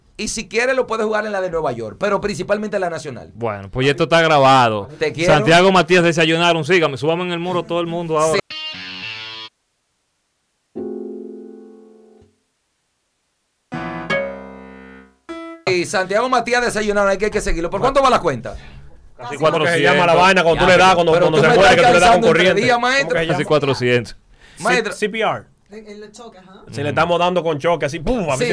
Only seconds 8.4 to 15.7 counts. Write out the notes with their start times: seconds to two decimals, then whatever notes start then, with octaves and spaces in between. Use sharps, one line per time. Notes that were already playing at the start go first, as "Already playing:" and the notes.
8.51 D#4
8.74 F#2
9.02 A2
10.75 A3 C4 F4 F#4 G#4 A4
13.72 A#1 E3 B3
14.10 C2 C#5 D#5 F5
15.29 E4